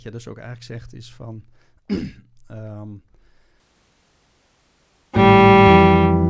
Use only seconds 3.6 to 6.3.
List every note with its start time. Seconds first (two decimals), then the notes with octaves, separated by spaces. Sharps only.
5.16 G#1 A2 G3
5.66 F2 E3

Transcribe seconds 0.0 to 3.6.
je dus ook eigenlijk zegt is van. um,